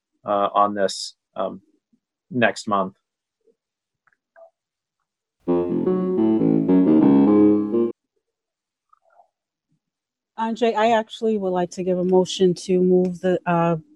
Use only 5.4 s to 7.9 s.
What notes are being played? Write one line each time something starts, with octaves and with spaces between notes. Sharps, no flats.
F2
F1
F#3
A2
A1
F#2
D#2
C#2
G#2
A#2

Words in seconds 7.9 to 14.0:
Andre, I actually would like to give a motion to move the uh,